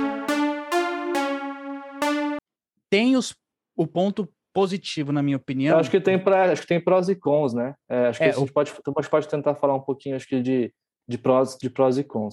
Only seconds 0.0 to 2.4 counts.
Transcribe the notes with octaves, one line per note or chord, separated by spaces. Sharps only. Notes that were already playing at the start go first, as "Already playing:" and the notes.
Already playing: A3 C#4
D4
F4
C#4
D4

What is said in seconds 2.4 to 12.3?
tem os, o ponto positivo, na minha opinião. Eu acho que tem pra, acho que tem prós e cons, né? É, acho que é, a gente o... pode, a gente pode tentar falar um pouquinho, acho que de, de prós, de prós e cons.